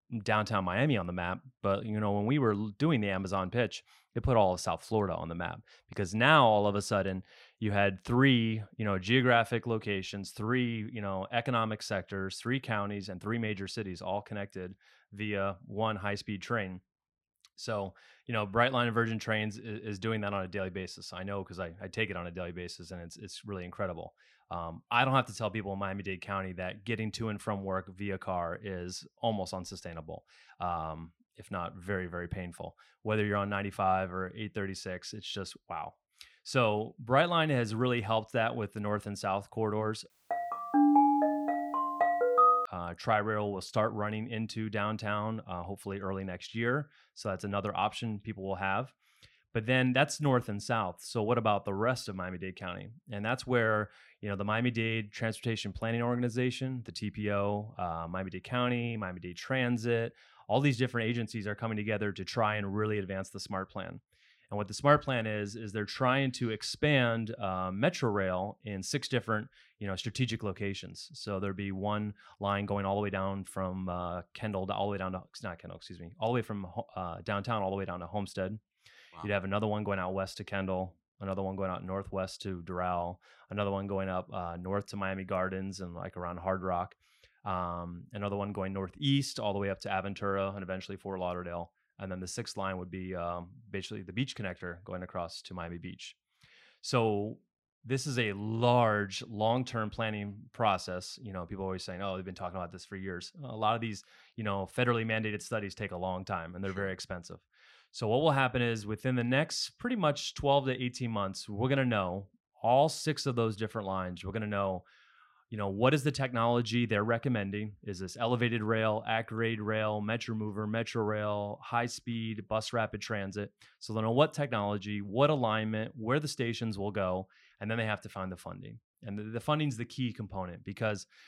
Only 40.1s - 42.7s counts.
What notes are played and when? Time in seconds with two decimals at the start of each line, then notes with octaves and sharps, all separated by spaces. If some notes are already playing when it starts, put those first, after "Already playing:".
40.31 F5
40.52 D6
40.74 D4
40.96 G#5
41.22 D#5
41.48 F5
41.74 C6
42.01 F5
42.21 B4
42.38 D#6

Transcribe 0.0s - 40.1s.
downtown Miami on the map, but you know when we were doing the Amazon pitch, it put all of South Florida on the map because now all of a sudden you had three, you know, geographic locations, three, you know, economic sectors, three counties and three major cities all connected via one high-speed train. So, you know, Brightline and Virgin Trains is, doing that on a daily basis. I know because I, I take it on a daily basis and it's it's really incredible. Um, I don't have to tell people in Miami Dade County that getting to and from work via car is almost unsustainable. Um, if not very, very painful. Whether you're on 95 or 836, it's just wow. So Brightline has really helped that with the north and south corridors.